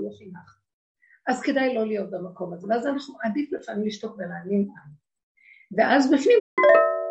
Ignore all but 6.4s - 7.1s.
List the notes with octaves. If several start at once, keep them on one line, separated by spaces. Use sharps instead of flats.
F#4
D5
E5
A#4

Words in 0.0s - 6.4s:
לא חינך. אז כדאי לא להיות במקום הזה, ואז אנחנו, עדיף לפעמים לשתוק ולהאמין ואז בפנים